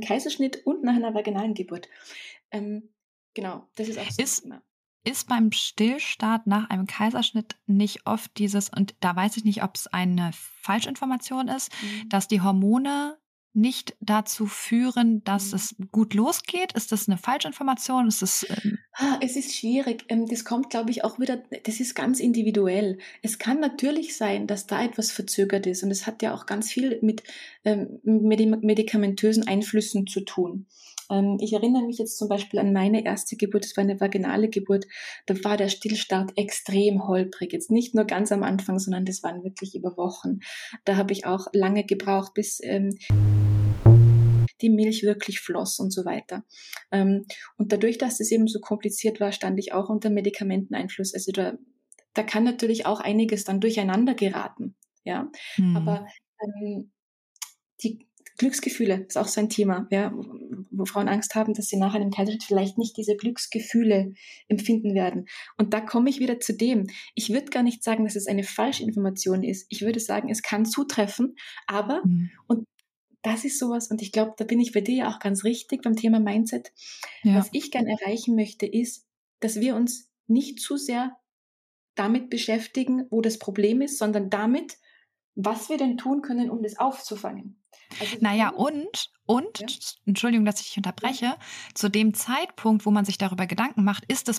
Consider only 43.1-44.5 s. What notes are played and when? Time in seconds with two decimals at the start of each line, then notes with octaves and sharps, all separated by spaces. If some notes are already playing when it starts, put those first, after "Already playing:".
Already playing: G#2
43.86 A#2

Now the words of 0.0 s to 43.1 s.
Kaiserschnitt und nach einer vaginalen Geburt. Ähm, genau, das ist auch so ist, ist beim Stillstart nach einem Kaiserschnitt nicht oft dieses, und da weiß ich nicht, ob es eine Falschinformation ist, mhm. dass die Hormone nicht dazu führen, dass mhm. es gut losgeht? Ist das eine Falschinformation? Ist das, ah, es ist schwierig. Ähm, das kommt, glaube ich, auch wieder, das ist ganz individuell. Es kann natürlich sein, dass da etwas verzögert ist und es hat ja auch ganz viel mit ähm, medikamentösen Einflüssen zu tun. Ähm, ich erinnere mich jetzt zum Beispiel an meine erste Geburt, das war eine vaginale Geburt, da war der Stillstart extrem holprig. Jetzt nicht nur ganz am Anfang, sondern das waren wirklich über Wochen. Da habe ich auch lange gebraucht, bis ähm,